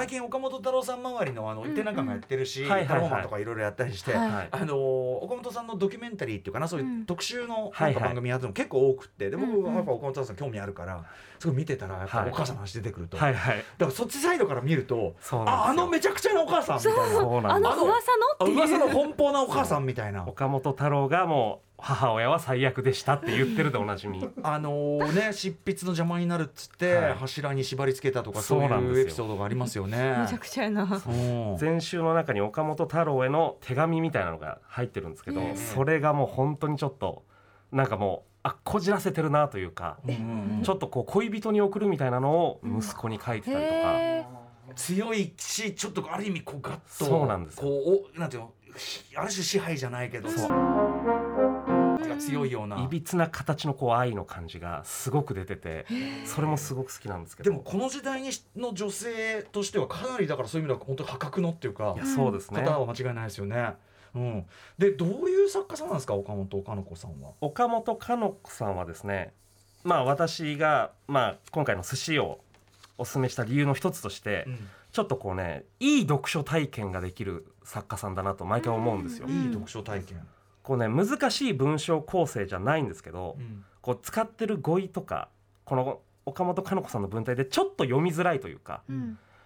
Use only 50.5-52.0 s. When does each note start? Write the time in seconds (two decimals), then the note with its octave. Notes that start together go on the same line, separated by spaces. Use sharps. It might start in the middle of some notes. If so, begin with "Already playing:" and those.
Already playing: C#2 C#3 F3 C4 F4
50.73 G#3
51.05 A#3
51.35 G#3 C4
51.67 C3 F3 A#3 C4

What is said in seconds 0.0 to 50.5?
最近岡本太郎さん周りのあの一定なんかもやってるし、うんうん。はいはいはい。タローマンとかいろいろやったりして、はいはい。あの岡本さんのドキュメンタリーっていうかなそういううん。特集のないんか番組やってるの結構多くってで僕はやっぱ岡本太郎さん興味あるからすごい見てたらやっぱはい。お母さんの話出てくると、はいはい。だからそっちサイドから見るとそうなんですよ。ああのめちゃくちゃなお母さんみたいな。そうなんですあの噂のあっていう。噂の奔放なお母さんみたいな。岡本太郎がもう母親は最悪でしたって言ってるでおなじみ。あのーね 執筆の邪魔になるっつって、はい。柱に縛り付けたとかそそううなんですよいうエピソードがありますよね。めちゃくちゃやな。う。ん全集の中に岡本太郎への手紙みたいなのが入ってるんですけど、ええ。それがもう本当にちょっとなんかもうあこじらせてるなというか、うんうんちょっとこう恋人に送るみたいなのを息子に書いてたりとか、へ強いしちょっとある意味こうガッとそうなんですよこうおなんていうのひある種支配じゃないけど